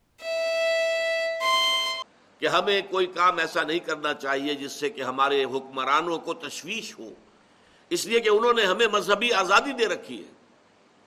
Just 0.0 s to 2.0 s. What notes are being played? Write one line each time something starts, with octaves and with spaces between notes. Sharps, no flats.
E5
C6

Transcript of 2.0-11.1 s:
کہ ہمیں کوئی کام ایسا نہیں کرنا چاہیے جس سے کہ ہمارے حکمرانوں کو تشویش ہو۔ اس لیے کہ انہوں نے ہمیں مذہبی آزادی دے رکھی ہے۔